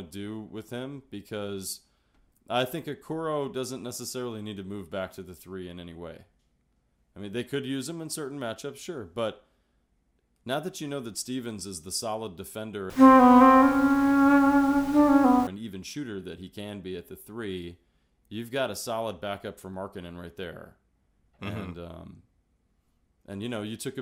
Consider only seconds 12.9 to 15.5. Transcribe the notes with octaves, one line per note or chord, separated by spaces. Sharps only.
C4
B3
C4
C#4
D4
C#4
B3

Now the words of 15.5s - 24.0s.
and even shooter that he can be at the three, you've got a solid backup for Markkanen right there. And um, and you know, you took a